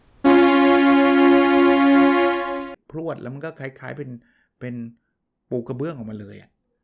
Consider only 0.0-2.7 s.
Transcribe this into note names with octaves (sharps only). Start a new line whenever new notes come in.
C#4 F4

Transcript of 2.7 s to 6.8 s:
พรวดแล้วมันก็คล้าย ๆเป็นเป็นปูกระเบื้องออกมาเลยอะ